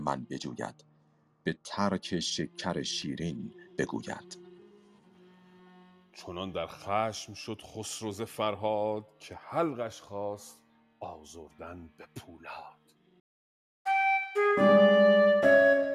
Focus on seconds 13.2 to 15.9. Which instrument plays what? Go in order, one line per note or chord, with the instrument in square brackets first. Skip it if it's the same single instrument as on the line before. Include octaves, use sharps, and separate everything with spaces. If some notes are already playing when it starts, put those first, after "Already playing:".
[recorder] G5
G#4
[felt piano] G3 G#3 [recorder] D5
[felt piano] C#4 D#5 E5 [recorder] C#5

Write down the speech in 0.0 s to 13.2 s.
من بجوید به ترک شکر شیرین بگوید. چنان در خشم شد خسروز فرهاد که حلقش خواست آزردن به پولاد.